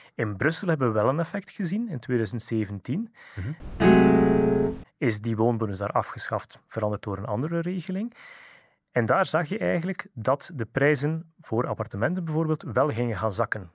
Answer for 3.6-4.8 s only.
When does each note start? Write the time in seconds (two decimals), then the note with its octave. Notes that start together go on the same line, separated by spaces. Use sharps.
3.80 C3 F#3 G#3 A3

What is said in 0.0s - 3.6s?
In Brussel hebben we wel een effect gezien. In 2017 Mhm.